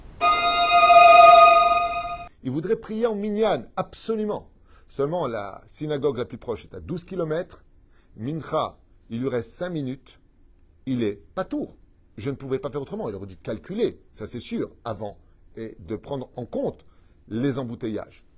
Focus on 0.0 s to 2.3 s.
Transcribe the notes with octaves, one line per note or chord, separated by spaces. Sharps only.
F5 D#6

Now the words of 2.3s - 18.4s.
il voudrait prier en minyan, absolument. Seulement, la synagogue la plus proche est à 12 km. Mincha, il lui reste 5 minutes. Il est pas tour. Je ne pouvais pas faire autrement. Il aurait dû calculer, ça c'est sûr, avant, et de prendre en compte les embouteillages.